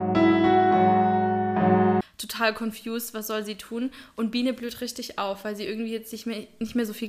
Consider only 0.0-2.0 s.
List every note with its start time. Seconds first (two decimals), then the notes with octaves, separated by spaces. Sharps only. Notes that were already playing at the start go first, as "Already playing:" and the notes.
Already playing: G#2 F#3
0.15 E4
0.44 F#4
0.71 G#2 F#3 F#4
1.57 G#2 F#3